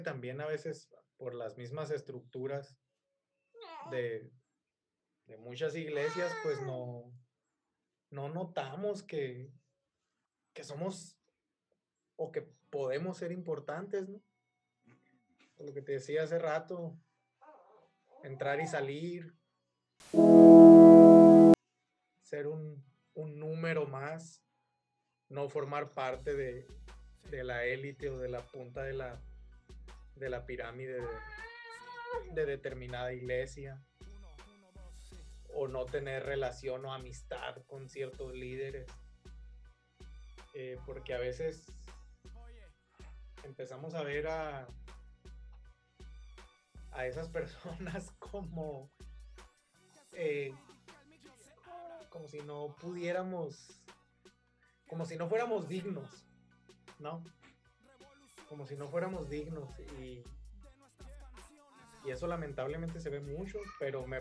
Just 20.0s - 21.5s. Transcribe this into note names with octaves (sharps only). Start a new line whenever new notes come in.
E3 G#3 B3 E4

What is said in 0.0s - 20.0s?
también a veces por las mismas estructuras de, de muchas iglesias, pues no, no notamos que, que somos o que podemos ser importantes, ¿no? Lo que te decía hace rato, entrar y salir,